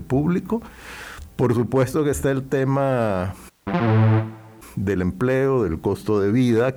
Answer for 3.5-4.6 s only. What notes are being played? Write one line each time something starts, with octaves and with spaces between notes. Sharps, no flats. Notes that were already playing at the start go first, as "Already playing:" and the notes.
G2
F3
A#2
A2